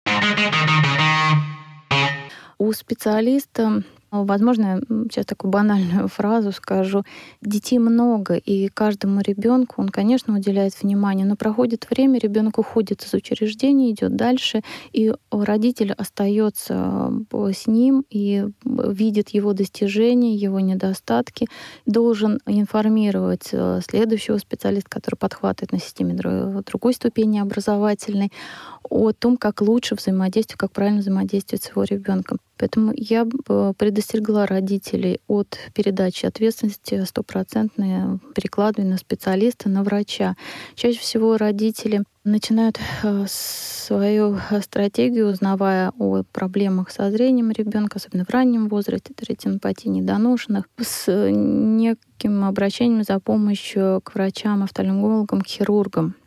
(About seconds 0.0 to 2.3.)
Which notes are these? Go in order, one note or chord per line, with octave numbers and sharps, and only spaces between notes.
G#2
G#3
G#3
D#3
D#3
C#3
D#3
C#3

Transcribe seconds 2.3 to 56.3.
У специалиста Возможно, сейчас такую банальную фразу скажу. Детей много, и каждому ребенку он, конечно, уделяет внимание, но проходит время, ребенок уходит из учреждения, идет дальше, и родитель остается э, с ним и видит его достижения, его недостатки, должен информировать э, следующего специалиста, который подхватывает на системе другой ступени образовательной, о том, как лучше взаимодействовать, как правильно взаимодействовать с его ребенком. Поэтому я бы предостерегла родителей от передачи ответственности стопроцентной перекладывания на специалиста, на врача. Чаще всего родители начинают э, свою стратегию, узнавая о проблемах со зрением ребенка, особенно в раннем возрасте, ретинопатии недоношенных, с неким обращением за помощью к врачам, офтальмологам, хирургам.